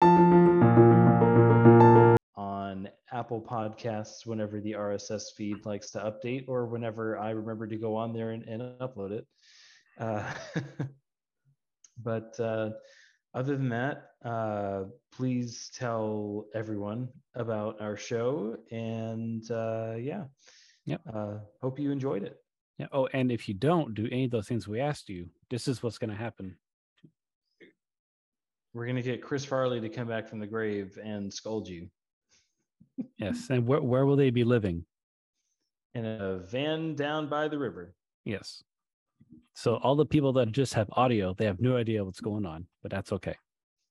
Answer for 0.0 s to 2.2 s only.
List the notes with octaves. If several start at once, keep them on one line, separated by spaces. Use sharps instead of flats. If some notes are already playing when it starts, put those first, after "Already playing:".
F3 A5
F3
F3
F3
A#2
A#2
F3
A#2
A#3
A#2
A#3
A#2
A#2 A5
A#3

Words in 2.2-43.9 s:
on Apple Podcasts whenever the RSS feed likes to update or whenever I remember to go on there and, and upload it. Uh, but uh, other than that, uh, please tell everyone about our show. And uh, yeah, Yep. Uh, hope you enjoyed it. Yeah. Oh, and if you don't do any of those things we asked you, this is what's going to happen. We're gonna get Chris Farley to come back from the grave and scold you Yes. And where, where will they be living? in a van down by the river. Yes. So all the people that just have audio, they have no idea what's going on, but that's okay.